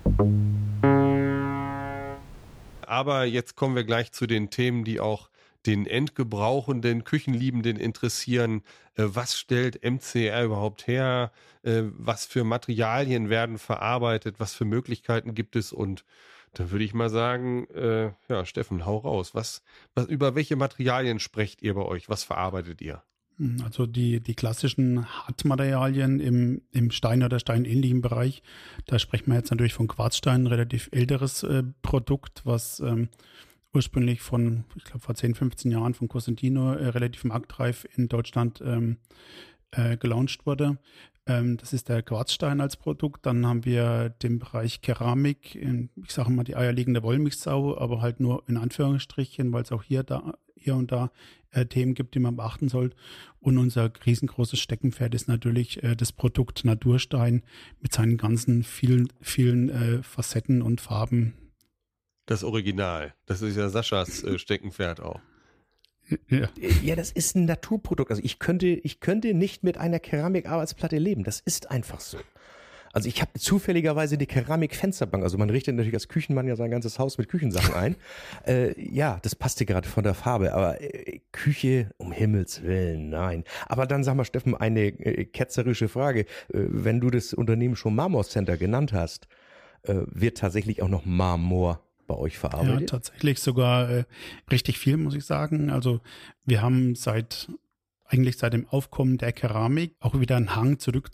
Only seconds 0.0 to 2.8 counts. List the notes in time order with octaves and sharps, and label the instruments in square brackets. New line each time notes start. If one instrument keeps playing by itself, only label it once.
[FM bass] G1
G#2
[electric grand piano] C#3